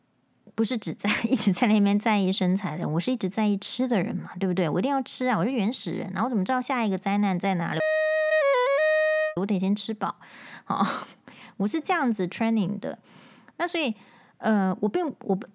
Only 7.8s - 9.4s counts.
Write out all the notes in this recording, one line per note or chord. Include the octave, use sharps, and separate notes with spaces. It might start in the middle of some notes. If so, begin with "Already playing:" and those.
Already playing: D#5
D#5
C#5
B4
C#5
D#5